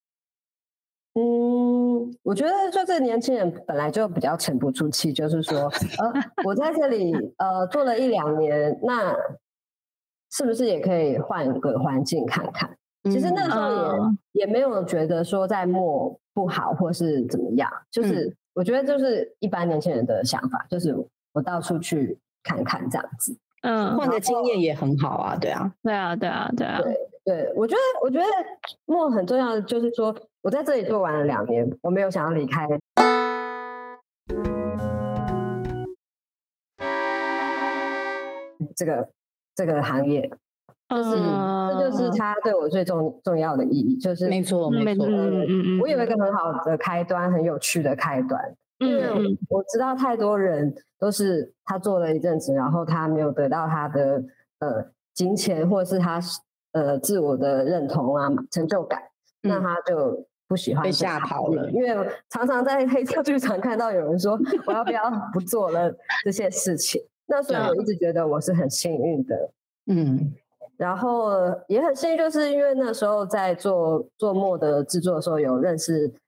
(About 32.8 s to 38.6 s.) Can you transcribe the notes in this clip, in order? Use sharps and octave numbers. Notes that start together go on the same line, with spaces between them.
B3 A4
G#3 C#4 F4 F#4 A4
F#2 A3 B4 D#5
B2 C5 F#5
D3
F3 F#4
D4 D#4
C#4 E4 G4 C#5 G5 A#5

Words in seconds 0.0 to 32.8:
嗯，我觉得就是年轻人本来就比较沉不住气，就是说，呃，我在这里呃做了一两年，那是不是也可以换个环境看看？其实那时候也也没有觉得说在莫不好或是怎么样，就是我觉得就是一般年轻人的想法，就是我到处去。看看这样子，嗯，换个经验也很好啊，对啊，对啊，对啊，对啊，对对，我觉得，我觉得梦很重要的就是说，我在这里做完了两年，我没有想要离开